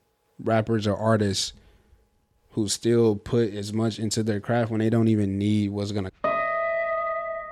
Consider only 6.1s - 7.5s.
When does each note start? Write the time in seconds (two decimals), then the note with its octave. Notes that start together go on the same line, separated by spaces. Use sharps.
6.24 D#5 E5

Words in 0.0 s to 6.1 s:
rappers or artists who still put as much into their craft when they don't even need what's gonna